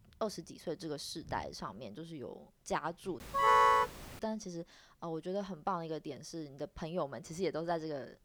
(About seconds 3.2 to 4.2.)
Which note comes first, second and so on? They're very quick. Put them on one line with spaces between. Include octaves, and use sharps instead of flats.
C#5 B5 A4 B4